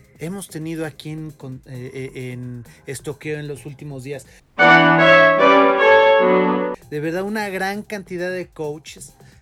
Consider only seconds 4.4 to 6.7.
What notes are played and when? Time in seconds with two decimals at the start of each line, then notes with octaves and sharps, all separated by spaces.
4.58 E3 B3 D4 D5 F#5
4.98 C#5 E5
5.38 G3 C#4 B4 D5
5.78 A4 C#5
6.19 F#3 B3 D4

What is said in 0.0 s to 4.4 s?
hemos tenido aquí en, eh, eh, en estoqueo en los últimos días?